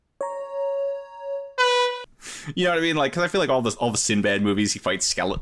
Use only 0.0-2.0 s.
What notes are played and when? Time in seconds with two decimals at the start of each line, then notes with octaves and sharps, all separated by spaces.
0.21 C#5 A#5
1.58 B4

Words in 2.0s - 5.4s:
You know what I mean? Like, because I feel like all this, all the Sinbad movies, he fights skeleton.